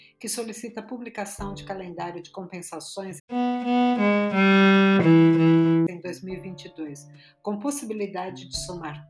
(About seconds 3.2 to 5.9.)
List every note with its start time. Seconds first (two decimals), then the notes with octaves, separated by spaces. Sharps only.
3.31 B3
3.65 B3
4.00 G#3
4.34 G3
5.03 E3
5.38 E3